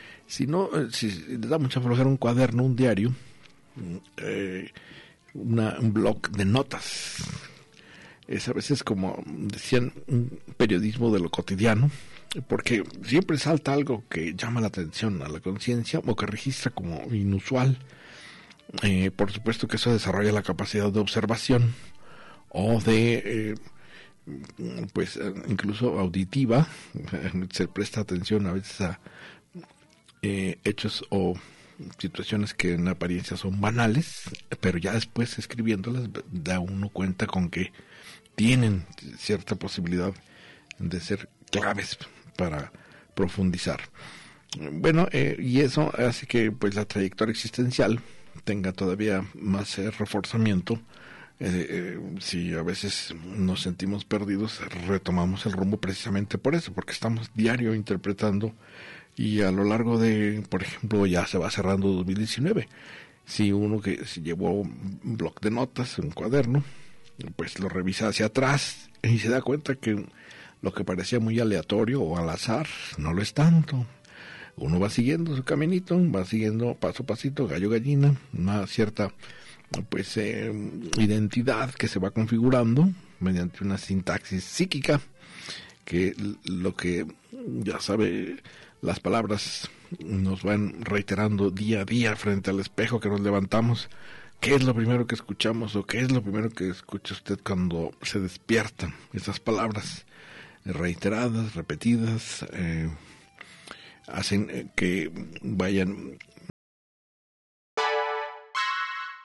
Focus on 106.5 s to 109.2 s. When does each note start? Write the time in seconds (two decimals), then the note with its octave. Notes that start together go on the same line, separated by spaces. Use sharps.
107.77 A4 D5 F#5 G#5 B5
108.55 C6 C#6 E6 F#6 G#6 A#6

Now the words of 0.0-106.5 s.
si no, si le da mucha flojera un cuaderno, un diario, eh, una, un blog de notas. Es a veces como decían, un periodismo de lo cotidiano, porque siempre salta algo que llama la atención a la conciencia o que registra como inusual. Eh, por supuesto que eso desarrolla la capacidad de observación o de eh, pues incluso auditiva se presta atención a veces a eh, hechos o situaciones que en apariencia son banales, pero ya después escribiéndolas da uno cuenta con que tienen cierta posibilidad de ser claves para profundizar. Bueno, eh, y eso hace que pues la trayectoria existencial tenga todavía más eh, reforzamiento. Eh, si a veces nos sentimos perdidos, retomamos el rumbo precisamente por eso, porque estamos diario interpretando y a lo largo de, por ejemplo, ya se va cerrando 2019. Si uno que se llevó un bloc de notas, un cuaderno, pues lo revisa hacia atrás y se da cuenta que lo que parecía muy aleatorio o al azar no lo es tanto. Uno va siguiendo su caminito, va siguiendo paso a pasito, gallo gallina, una cierta pues eh, identidad que se va configurando mediante una sintaxis psíquica que lo que ya sabe las palabras nos van reiterando día a día frente al espejo que nos levantamos. ¿Qué es lo primero que escuchamos o qué es lo primero que escucha usted cuando se despierta? Esas palabras reiteradas, repetidas, eh, hacen eh, que vayan